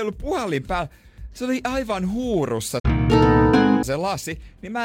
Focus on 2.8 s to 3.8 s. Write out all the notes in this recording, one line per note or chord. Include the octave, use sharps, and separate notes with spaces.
C2 A#2 D#3
D#4 A4 A#4
B3
G#3 B3 C4 F#5 G#5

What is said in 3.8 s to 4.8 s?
se lasi, niin mä